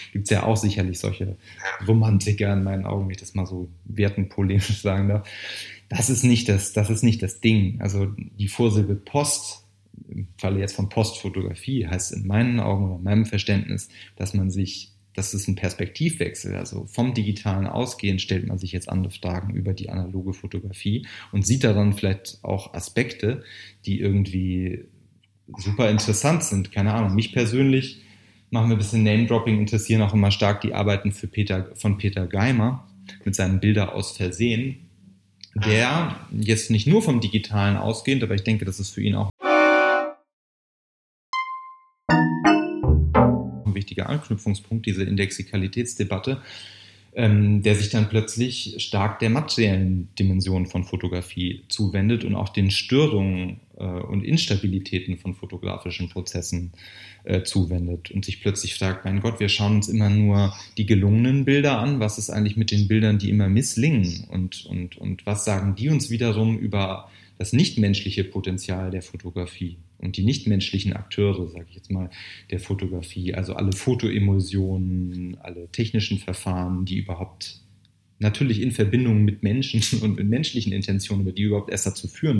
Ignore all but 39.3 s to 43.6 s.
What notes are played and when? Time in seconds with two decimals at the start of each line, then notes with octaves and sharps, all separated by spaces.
39.43 C4 C#4 D#4 F#4 D5 F5
41.33 C6
42.09 D#3 E3 B3 A#5 A6
42.44 G#3 D#4 F4 F#6 E7
42.83 D#2 C3
43.15 B2 G3 G#3 B3 C4 A4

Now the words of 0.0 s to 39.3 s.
Gibt es ja auch sicherlich solche Romantiker in meinen Augen, wenn ich das mal so wertenpolemisch sagen darf das ist nicht das, das ist nicht das Ding. Also die Vorsilbe Post, im Falle jetzt von Postfotografie, heißt in meinen Augen oder in meinem Verständnis, dass man sich, das ist ein Perspektivwechsel. Also vom Digitalen ausgehend stellt man sich jetzt andere Fragen über die analoge Fotografie und sieht daran vielleicht auch Aspekte, die irgendwie super interessant sind. Keine Ahnung. Mich persönlich machen wir ein bisschen Name-Dropping, interessieren auch immer stark die Arbeiten für Peter, von Peter Geimer mit seinen Bilder aus Versehen der jetzt nicht nur vom Digitalen ausgehend, aber ich denke, das ist für ihn auch